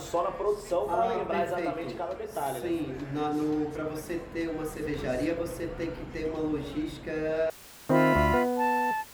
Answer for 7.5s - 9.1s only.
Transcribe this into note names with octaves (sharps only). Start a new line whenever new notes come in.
D#3 C4 F4 E5 B5
D2
B3
A5